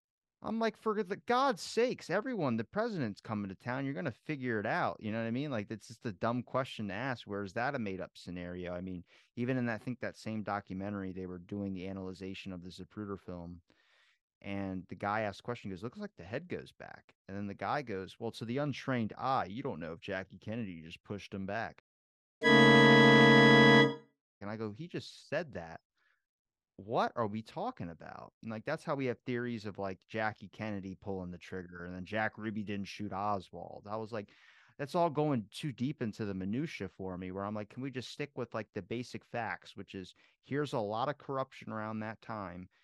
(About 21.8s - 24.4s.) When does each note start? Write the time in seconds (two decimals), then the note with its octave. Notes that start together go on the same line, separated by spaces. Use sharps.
22.43 C#3 A3 A#3 D#4 B5 G#6